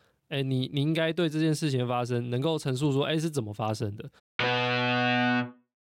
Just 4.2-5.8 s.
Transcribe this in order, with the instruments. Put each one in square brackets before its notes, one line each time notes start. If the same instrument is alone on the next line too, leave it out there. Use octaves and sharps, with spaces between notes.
[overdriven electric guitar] B2 B3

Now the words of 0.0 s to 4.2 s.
哎，你你应该对这件事情发生能够陈述说，哎，是怎么发生的？